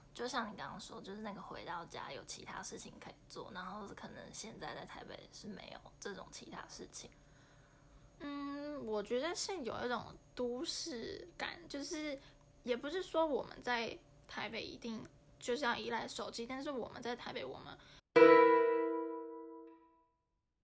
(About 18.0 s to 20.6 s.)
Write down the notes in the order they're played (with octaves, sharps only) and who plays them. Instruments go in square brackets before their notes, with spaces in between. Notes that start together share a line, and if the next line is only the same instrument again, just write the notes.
[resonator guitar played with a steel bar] E4 A#4 B4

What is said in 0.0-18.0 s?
就像你刚刚说，就是那个回到家有其他事情可以做，然后可能现在在台北是没有这种其他事情。嗯，我觉得是有一种都市感，就是也不是说我们在台北一定就是要依赖手机，但是我们在台北，我们。